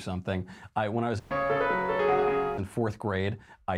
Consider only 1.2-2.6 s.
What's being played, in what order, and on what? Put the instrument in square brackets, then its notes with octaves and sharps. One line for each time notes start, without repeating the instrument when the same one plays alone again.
[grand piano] C#3 [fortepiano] C#5
[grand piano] C#3 [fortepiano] A4
[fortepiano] B4
[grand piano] F#3
[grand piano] C#4 [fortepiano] A4
[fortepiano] G#4
[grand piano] C#3 [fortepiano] F#4
[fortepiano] G#4
[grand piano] C#3